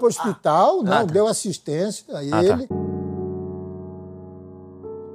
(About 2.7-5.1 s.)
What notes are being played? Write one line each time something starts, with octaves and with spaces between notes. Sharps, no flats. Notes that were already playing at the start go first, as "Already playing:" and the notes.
Already playing: F#2 D3 G#3 F#4
F#4
A4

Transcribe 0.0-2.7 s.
o hospital, não, Ah, tá. deu assistência a tá. ele.